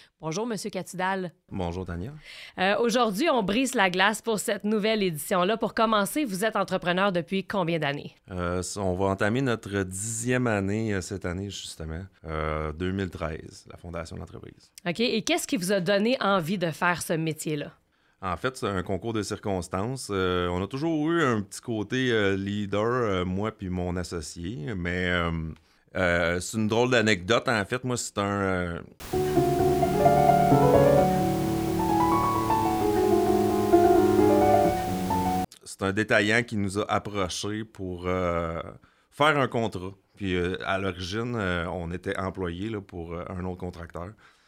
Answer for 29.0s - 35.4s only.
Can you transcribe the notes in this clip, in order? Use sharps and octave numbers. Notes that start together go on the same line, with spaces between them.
D2 F#4
C#3 F4
D2 F#4
F#4
F#3 F5
G#4
D5
D2 F5
F#5
F#3 F5
F#5
C#3 A4
B4
D2 C#5
D5
F#3 F#5
A2
A2
F#3
A5
A2 G#5
B5
A2 C#6
C#6
A2 B5
A5
A2
F#5
G#2 G#4
F#4
G#3
F4
G#2 F#4
G#3
G#3 F4
F#4
G#2 F4
G#2 G#4
D5
G#2 F#5
D5
F5
F3 F#5
F#2
F#2 A5
F#5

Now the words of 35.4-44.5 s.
c'est un détaillant qui nous a approchés pour euh, faire un contrat. Puis euh, à l'origine, euh, on était employés là, pour euh, un autre contracteur.